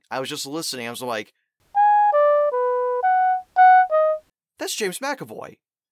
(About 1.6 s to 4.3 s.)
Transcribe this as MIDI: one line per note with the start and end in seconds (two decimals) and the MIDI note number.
1.76 2.09 80
2.13 2.51 74
2.52 3.02 71
3.03 3.38 78
3.57 3.82 78
3.91 4.14 75